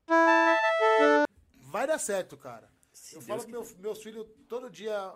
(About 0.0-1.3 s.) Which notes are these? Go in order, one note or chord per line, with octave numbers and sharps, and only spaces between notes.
E4
A5
E5
E5
A4
D4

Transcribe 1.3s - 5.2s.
vai dar certo, cara. Se eu Deus falo meu, meus filhos todo dia,